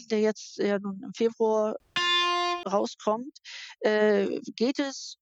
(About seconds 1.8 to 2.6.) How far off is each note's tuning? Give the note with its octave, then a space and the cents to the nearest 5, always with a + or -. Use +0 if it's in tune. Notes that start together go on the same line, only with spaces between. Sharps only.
F4 +10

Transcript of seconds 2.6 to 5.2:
rauskommt, äh, geht es